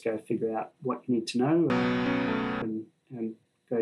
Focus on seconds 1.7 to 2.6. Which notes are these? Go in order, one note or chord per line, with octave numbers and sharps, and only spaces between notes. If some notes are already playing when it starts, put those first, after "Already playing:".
Already playing: C#2 B2 F#3 B3
B3
C#4
A3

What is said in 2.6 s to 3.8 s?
and and go